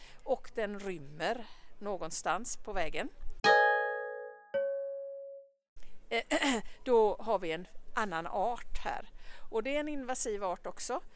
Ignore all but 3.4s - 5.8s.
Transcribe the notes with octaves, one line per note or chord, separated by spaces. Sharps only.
A4 B4 C#5 D#5 G#5
C#5